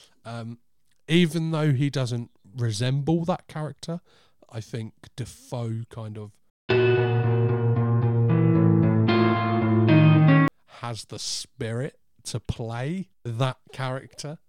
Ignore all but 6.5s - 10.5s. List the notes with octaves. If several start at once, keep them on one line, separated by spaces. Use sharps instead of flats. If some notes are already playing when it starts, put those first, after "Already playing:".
A#2 F#4
A#2
A#2
A#2
A#2
A#2
E3
A2
A2
A2 F4
A2
A2
D#3 D#4
D#3
C#4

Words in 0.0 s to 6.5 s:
Um, even though he doesn't resemble that character, I think Dafoe kind of